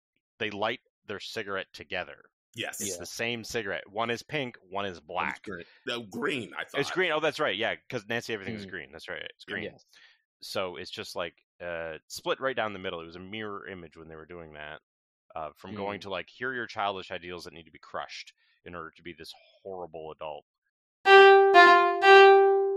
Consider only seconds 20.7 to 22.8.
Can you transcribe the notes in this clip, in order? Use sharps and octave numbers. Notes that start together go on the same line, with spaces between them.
G4
F4
G4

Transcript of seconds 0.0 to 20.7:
they light their cigarette together. Yes, It's Yeah. the same cigarette. One is pink, one is black. green. No, green. I thought It's green. Oh, that's right. Yeah, because Nancy, everything's Mm. green. That's right. It's green. yes. So it's just like uh, split right down the middle. It was a mirror image when they were doing that. Uh, from going Mm. to like, here are your childish ideals that need to be crushed in order to be this horrible adult